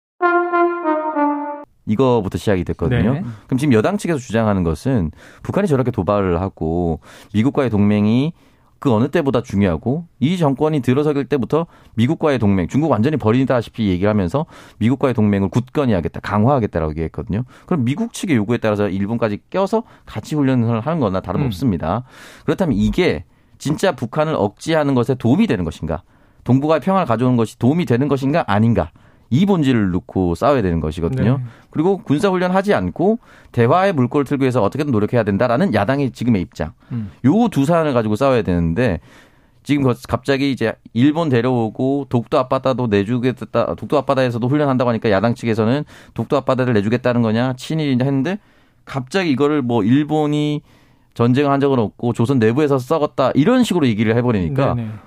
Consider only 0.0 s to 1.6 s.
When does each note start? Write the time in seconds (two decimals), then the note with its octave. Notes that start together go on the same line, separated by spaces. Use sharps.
0.22 F4
0.52 F4
0.84 D#4
1.15 D4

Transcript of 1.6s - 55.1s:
이거부터 시작이 됐거든요. 네. 그럼 지금 여당 측에서 주장하는 것은 북한이 저렇게 도발을 하고 미국과의 동맹이 그 어느 때보다 중요하고 이 정권이 들어서길 때부터 미국과의 동맹, 중국 완전히 버리다시피 얘기를 하면서 미국과의 동맹을 굳건히 하겠다, 강화하겠다라고 얘기했거든요. 그럼 미국 측의 요구에 따라서 일본까지 껴서 같이 훈련을 하는 거나 다름없습니다. 음. 그렇다면 이게 진짜 북한을 억제하는 것에 도움이 되는 것인가? 동북아의 평화를 가져오는 것이 도움이 되는 것인가 아닌가? 이 본질을 놓고 싸워야 되는 것이거든요. 네. 그리고 군사훈련 하지 않고 대화의 물꼬를 틀기 위해서 어떻게든 노력해야 된다라는 야당의 지금의 입장. 음. 요두 사안을 가지고 싸워야 되는데 지금 갑자기 이제 일본 데려오고 독도 앞바다도 내주겠다, 독도 앞바다에서도 훈련한다고 하니까 야당 측에서는 독도 앞바다를 내주겠다는 거냐, 친일이냐 했는데 갑자기 이거를 뭐 일본이 전쟁을 한 적은 없고 조선 내부에서 썩었다 이런 식으로 얘기를 해버리니까 네네.